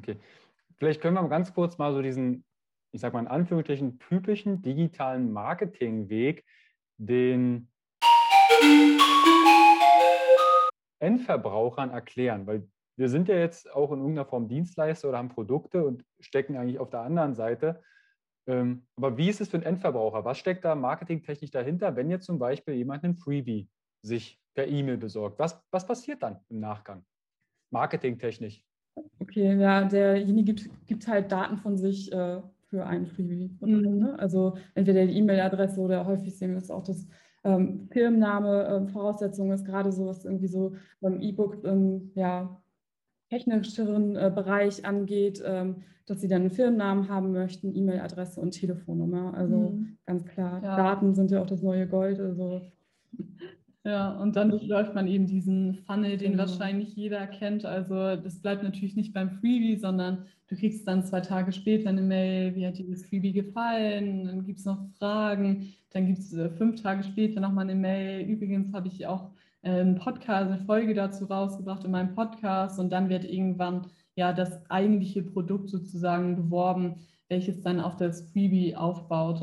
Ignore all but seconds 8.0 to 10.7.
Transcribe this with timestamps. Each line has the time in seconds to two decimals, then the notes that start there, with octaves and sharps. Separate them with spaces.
8.02 A#5
8.30 G5
8.49 A#4
8.61 D4
8.99 C#6
9.25 E4
9.45 G#5
9.80 F5
9.99 C5
10.38 D#6